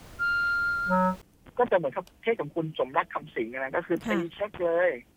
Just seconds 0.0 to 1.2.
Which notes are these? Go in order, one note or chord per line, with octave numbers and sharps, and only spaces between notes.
F6
F#3